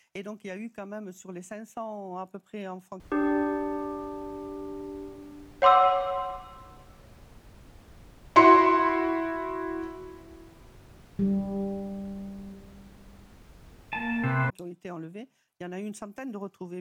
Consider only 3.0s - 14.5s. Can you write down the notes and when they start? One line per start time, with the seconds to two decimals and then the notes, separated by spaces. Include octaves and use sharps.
3.12 D4 G4
5.62 C#5 F#5 C6 D6 E6
8.36 E4 F#4 C6 C#7
11.19 G3
13.93 A#3 A5
14.24 C3 B4 C5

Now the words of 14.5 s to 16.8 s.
qui ont été enlevés, il y en a eu une centaine de retrouvés.